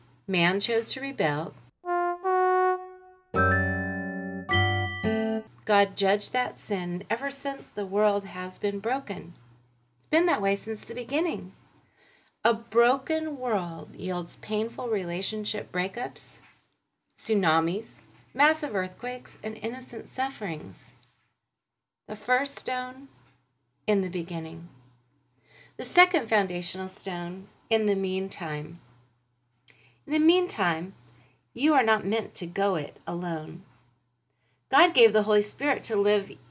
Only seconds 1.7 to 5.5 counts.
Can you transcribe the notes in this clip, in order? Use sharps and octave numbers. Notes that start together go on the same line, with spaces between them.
F4
F#4
F#2 G3 A#4 E6 G6
A6
G2 F4 F#5 D6 B6 G7
A3 C4